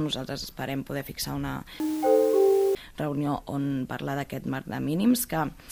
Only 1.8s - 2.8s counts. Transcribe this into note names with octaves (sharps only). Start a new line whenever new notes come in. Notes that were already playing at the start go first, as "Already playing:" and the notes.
Already playing: D#4
A4 C5 G5
G4